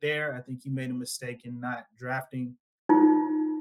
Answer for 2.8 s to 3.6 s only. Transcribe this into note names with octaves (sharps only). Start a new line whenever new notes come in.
D#4 F4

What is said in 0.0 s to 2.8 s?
there. I think he made a mistake in not drafting